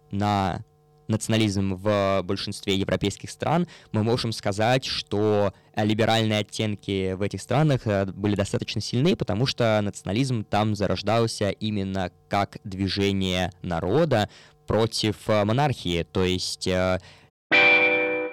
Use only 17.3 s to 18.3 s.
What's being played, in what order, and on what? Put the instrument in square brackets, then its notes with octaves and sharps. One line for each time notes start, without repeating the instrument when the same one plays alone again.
[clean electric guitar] D#4 F#4 B4 D5 G5